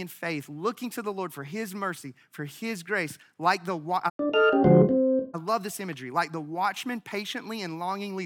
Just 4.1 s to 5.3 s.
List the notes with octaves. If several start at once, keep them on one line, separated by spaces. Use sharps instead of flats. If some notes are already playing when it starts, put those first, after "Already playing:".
D4
A4 D#5 F6
C#4 G4
D3 F3 G#3 F#4 C5
C4